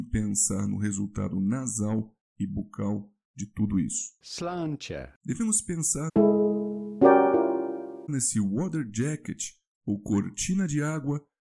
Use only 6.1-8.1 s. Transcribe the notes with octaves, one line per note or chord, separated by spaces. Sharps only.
G#3 E4 A4
C#4 F#4 G4 A#4 D5 G5
E4 F4 A#4